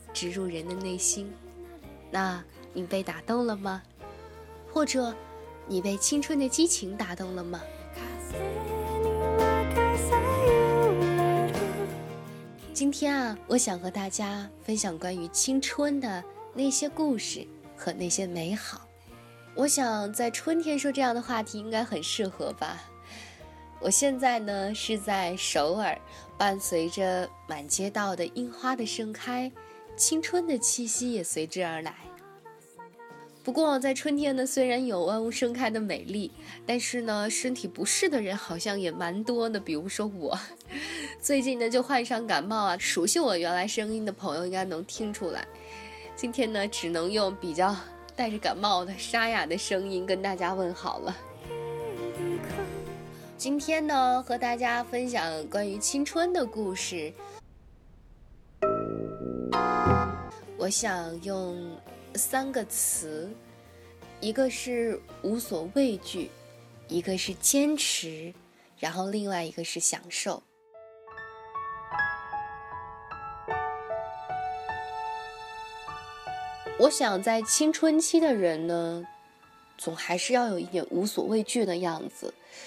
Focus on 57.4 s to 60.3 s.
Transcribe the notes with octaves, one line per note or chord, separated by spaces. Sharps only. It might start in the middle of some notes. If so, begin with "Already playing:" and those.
A1 G4 D#5 E6
B1
B3 F4 G#4 A#5 C6 D#6
F2 B2 G3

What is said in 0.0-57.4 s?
植入人的内心。那。你被打动了吗？或者，你被青春的激情打动了吗？今天啊，我想和大家分享关于青春的那些故事和那些美好。我想在春天说这样的话题应该很适合吧。我现在呢是在首尔，伴随着满街道的樱花的盛开，青春的气息也随之而来。不过，在春天呢，虽然有万物盛开的美丽，但是呢，身体不适的人好像也蛮多的。比如说我，最近呢就患上感冒啊。熟悉我原来声音的朋友应该能听出来。今天呢，只能用比较带着感冒的沙哑的声音跟大家问好了。今天呢，和大家分享关于青春的故事，